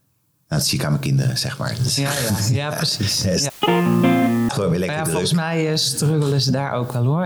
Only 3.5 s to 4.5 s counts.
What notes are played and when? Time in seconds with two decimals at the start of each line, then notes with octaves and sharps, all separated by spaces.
3.63 G#4
3.68 F3 F4 A#4
3.86 A#2
4.03 A#2 C4 F4
4.22 A#2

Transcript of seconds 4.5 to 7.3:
gewoon weer lekker druk. volgens mij eh, struggelen ze daar ook wel hoor.